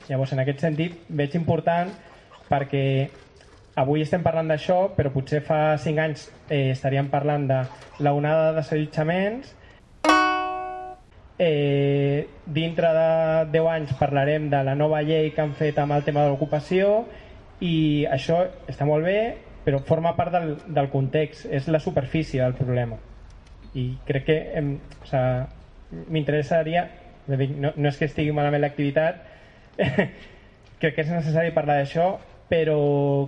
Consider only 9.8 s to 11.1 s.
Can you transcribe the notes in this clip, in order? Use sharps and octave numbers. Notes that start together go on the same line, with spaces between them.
D#4 F#4